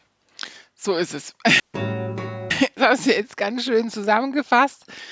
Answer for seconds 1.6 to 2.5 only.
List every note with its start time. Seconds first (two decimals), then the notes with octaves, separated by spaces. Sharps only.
1.75 A2 F#3 G3 C#4
2.18 F#3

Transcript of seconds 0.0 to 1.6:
So ist es.